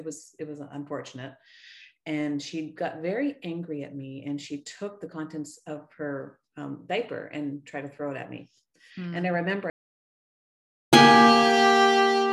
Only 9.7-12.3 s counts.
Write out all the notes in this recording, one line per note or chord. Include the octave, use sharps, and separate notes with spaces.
A#3 G4 G#5